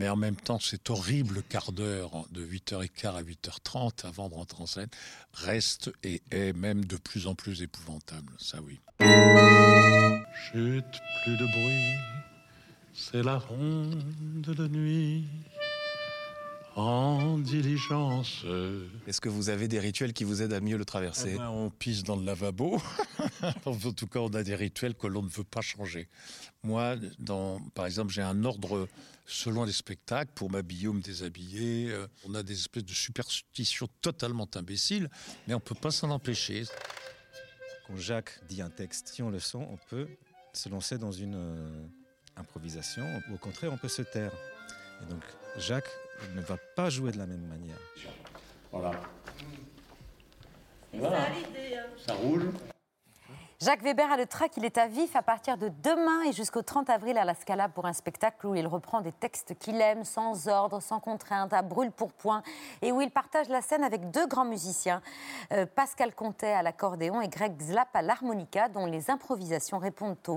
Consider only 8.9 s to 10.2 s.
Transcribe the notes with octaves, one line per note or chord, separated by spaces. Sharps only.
A2 G#3 D#4 B6
D#5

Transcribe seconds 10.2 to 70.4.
Chut, plus de bruit, c'est la ronde de nuit, en diligence. Est-ce que vous avez des rituels qui vous aident à mieux le Eh traverser ben, on pisse dans le lavabo. en tout cas, on a des rituels que l'on ne veut pas changer. Moi, dans, par exemple, j'ai un ordre selon les spectacles pour m'habiller ou me déshabiller. Euh, On a des espèces de superstitions totalement imbéciles, mais on peut pas s'en empêcher. Quand Jacques dit un texte, si on le sent, on peut se lancer dans une euh, improvisation. Au contraire, on peut se taire. Et donc, Jacques ne va pas jouer de la même manière. Jacques Weber a le trac, il est à vif à partir de demain et jusqu'au 30 avril à la Scala pour un spectacle où il reprend des textes qu'il aime, sans ordre, sans contrainte, à brûle pour point, et où il partage la scène avec deux grands musiciens, euh, Pascal Contet à l'accordéon et Greg Zlap à l'harmonica, dont les improvisations répondent aux